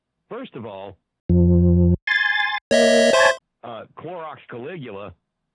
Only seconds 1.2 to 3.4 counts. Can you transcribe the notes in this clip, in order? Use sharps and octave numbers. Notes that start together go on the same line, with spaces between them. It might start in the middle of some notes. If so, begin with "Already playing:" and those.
F2 F3
G#5 C6 A6
A#3 C#5 D#5 E5
C5 C#5 E5 G#5 A5 C6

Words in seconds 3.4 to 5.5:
uh, Clorox Caligula